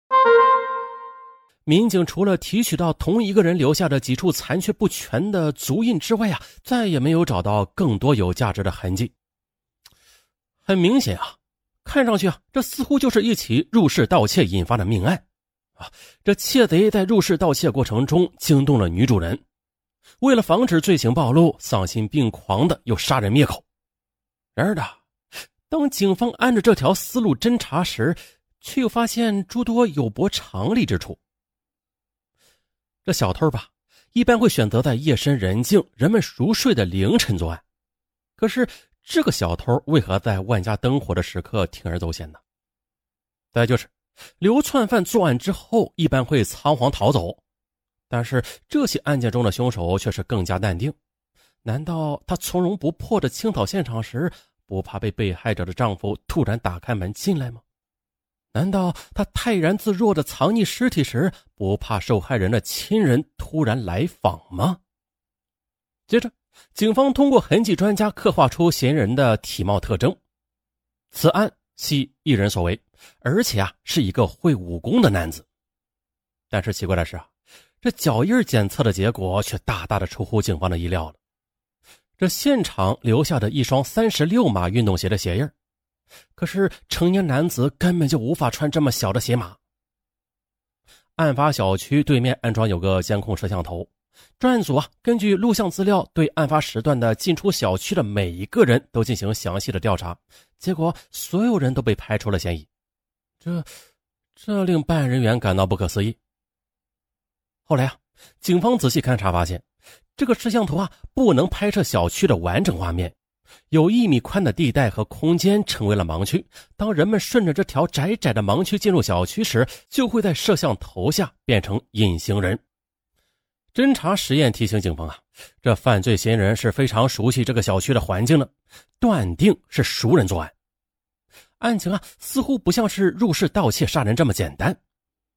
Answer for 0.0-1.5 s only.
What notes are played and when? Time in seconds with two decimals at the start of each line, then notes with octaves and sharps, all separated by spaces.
0.12 C5
0.25 A#4
0.39 C5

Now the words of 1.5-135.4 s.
民警除了提取到同一个人留下的几处残缺不全的足印之外啊，再也没有找到更多有价值的痕迹。很明显啊，看上去啊，这似乎就是一起入室盗窃引发的命案啊！这窃贼在入室盗窃过程中惊动了女主人，为了防止罪行暴露，丧心病狂的又杀人灭口。然而的，当警方按着这条思路侦查时，却又发现诸多有悖常理之处。这小偷吧，一般会选择在夜深人静、人们熟睡的凌晨作案。可是，这个小偷为何在万家灯火的时刻铤而走险呢？再就是，流窜犯作案之后一般会仓皇逃走，但是这起案件中的凶手却是更加淡定。难道他从容不迫的清扫现场时，不怕被被害者的丈夫突然打开门进来吗？难道他泰然自若的藏匿尸体时，不怕受害人的亲人突然来访吗？接着，警方通过痕迹专家刻画出嫌疑人的体貌特征，此案系一人所为，而且啊是一个会武功的男子。但是奇怪的是啊，这脚印检测的结果却大大的出乎警方的意料了。这现场留下的一双三十六码运动鞋的鞋印可是成年男子根本就无法穿这么小的鞋码。案发小区对面安装有个监控摄像头，专案组啊根据录像资料对案发时段的进出小区的每一个人都进行详细的调查，结果所有人都被排除了嫌疑。这，这令办案人员感到不可思议。后来啊，警方仔细勘查发现，这个摄像头啊不能拍摄小区的完整画面。有一米宽的地带和空间成为了盲区。当人们顺着这条窄窄的盲区进入小区时，就会在摄像头下变成隐形人。侦查实验提醒警方啊，这犯罪嫌疑人是非常熟悉这个小区的环境的，断定是熟人作案。案情啊，似乎不像是入室盗窃杀人这么简单。